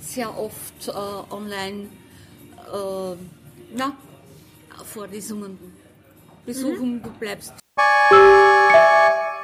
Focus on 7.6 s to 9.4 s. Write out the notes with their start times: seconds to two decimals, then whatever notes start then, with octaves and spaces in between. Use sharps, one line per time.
7.78 D5 G#5 C#6
8.11 G4 E6
8.70 E5 C#7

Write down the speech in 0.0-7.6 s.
du sehr oft äh, online äh, na, Vorlesungen besuchen, mhm. du bleibst